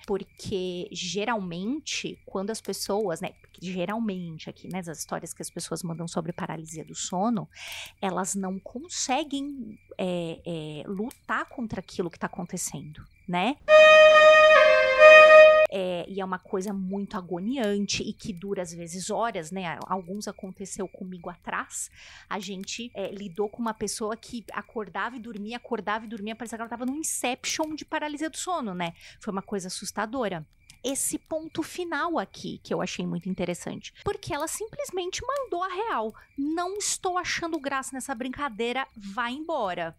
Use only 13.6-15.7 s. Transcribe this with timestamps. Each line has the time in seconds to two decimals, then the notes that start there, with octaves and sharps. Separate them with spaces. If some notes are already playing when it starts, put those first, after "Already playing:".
13.70 D#5
14.14 D#5
14.56 C5
14.99 D#5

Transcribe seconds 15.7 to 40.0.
É, e é uma coisa muito agoniante e que dura às vezes horas, né? Alguns aconteceu comigo atrás. A gente é, lidou com uma pessoa que acordava e dormia, acordava e dormia, parecia que ela estava num inception de paralisia do sono, né? Foi uma coisa assustadora esse ponto final aqui que eu achei muito interessante. Porque ela simplesmente mandou a real. Não estou achando graça nessa brincadeira, vai embora.